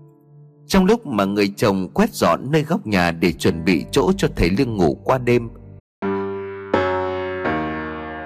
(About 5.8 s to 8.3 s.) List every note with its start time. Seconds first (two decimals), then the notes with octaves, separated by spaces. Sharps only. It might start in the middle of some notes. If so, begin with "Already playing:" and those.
6.02 G2 G3
6.74 F#2 F#3
7.45 D#2 D#3